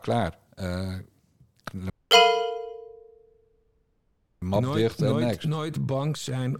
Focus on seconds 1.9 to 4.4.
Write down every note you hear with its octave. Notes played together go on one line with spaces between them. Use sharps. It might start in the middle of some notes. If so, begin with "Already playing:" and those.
A4 A#4 F5 B5 D#7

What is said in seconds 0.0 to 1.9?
klaar. Uh, de